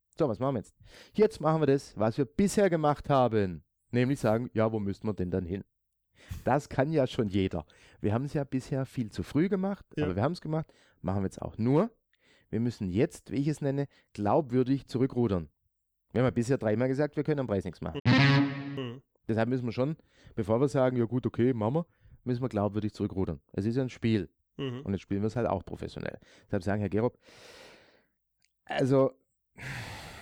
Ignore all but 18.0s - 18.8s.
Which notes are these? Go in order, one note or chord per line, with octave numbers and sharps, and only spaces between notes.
B2
C4
C#3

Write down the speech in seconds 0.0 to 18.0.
So, was machen wir jetzt? Jetzt machen wir das, was wir bisher gemacht haben. Nämlich sagen, ja, wo müssen wir denn dann hin? Das kann ja schon jeder. Wir haben es ja bisher viel zu früh gemacht, ja. aber wir haben es gemacht, machen wir jetzt auch. Nur, wir müssen jetzt, wie ich es nenne, glaubwürdig zurückrudern. Wir haben ja bisher dreimal gesagt, wir können am Preis nichts machen.